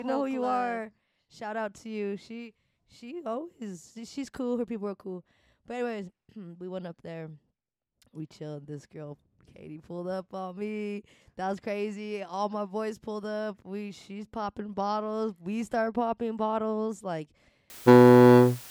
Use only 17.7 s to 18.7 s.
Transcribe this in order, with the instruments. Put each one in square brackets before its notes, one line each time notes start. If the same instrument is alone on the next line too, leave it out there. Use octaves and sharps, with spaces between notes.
[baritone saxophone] B2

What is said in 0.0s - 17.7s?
You know who you are. Shout out to you. She she always she's cool. Her people are cool. But anyways, we went up there. We chilled. This girl Katie pulled up on me. That was crazy. All my boys pulled up. We she's popping bottles. We start popping bottles. Like